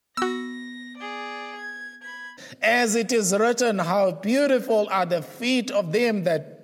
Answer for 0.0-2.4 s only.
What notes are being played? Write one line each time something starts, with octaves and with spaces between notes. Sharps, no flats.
B3 F#4 E6 A#6
G#4 D5
G#6
B5 G#6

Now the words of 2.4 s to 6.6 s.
As it is written, How beautiful are the feet of them that